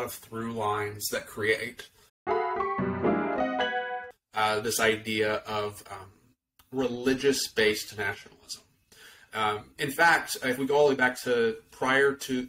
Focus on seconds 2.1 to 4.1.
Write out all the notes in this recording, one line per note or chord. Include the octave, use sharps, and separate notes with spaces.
F#4 G#4 A4 F5 B5
G4 C#6
F#2 B2 G3
F3 G3 G#3 A#3 D4 E4
C4 D#5 F#5
B4 F#5 G#6 B6 F#7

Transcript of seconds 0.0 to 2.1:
of through lines that create